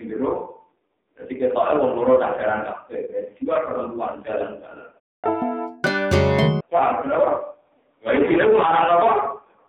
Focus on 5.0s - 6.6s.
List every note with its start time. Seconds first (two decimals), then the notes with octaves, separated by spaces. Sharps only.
5.24 E4 A4 F5
5.42 B3
5.84 G3 D4 D5 F#6
6.11 F2 C#3 F#3 G#3
6.38 D#3 A3 C6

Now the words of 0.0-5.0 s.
dulu. Jadi kita tahu wong loro tak jalan kafe. Juga perempuan jalan-jalan.